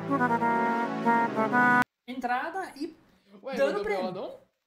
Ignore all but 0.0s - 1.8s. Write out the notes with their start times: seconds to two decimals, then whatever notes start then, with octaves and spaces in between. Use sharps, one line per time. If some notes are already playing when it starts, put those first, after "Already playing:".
Already playing: A2 E3 G3
0.08 C#4
0.19 B3
0.29 A#3
0.40 E3 A3 A#3 C#4 F#4
1.03 C3 D#3 G#3 A#3 C#4
1.34 A3
1.51 B3